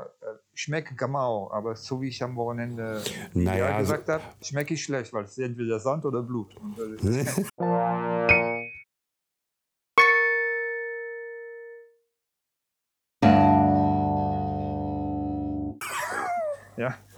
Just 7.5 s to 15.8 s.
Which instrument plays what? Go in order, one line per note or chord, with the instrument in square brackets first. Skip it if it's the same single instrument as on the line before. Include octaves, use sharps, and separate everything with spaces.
[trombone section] A#2 [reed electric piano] F3 A5
[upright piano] C#7 D#7
[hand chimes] A#4 A6 C#7 [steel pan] C#6
[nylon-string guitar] D2 G2 D4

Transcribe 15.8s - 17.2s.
Ja,